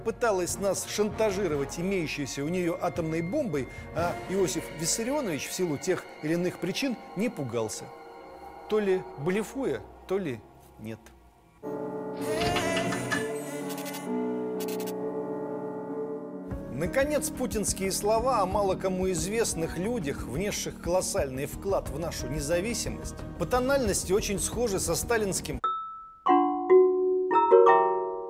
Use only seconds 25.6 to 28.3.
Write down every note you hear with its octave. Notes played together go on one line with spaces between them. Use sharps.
E6
D4 F4 F#5 C6 C#6
F#4
E4 G#4 A#5 E6
F#4 G4 A#4 C#5
E5 G5 A#5 C6 D6